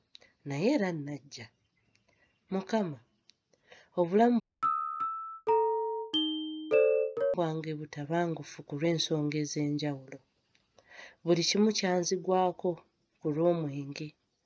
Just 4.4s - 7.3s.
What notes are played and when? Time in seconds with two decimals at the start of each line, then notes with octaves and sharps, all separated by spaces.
4.63 D#6 E6
5.00 E6
5.47 A4 A#5
6.13 D#4 G7
6.71 A4 C5 D5 E7
7.17 A#4 C#5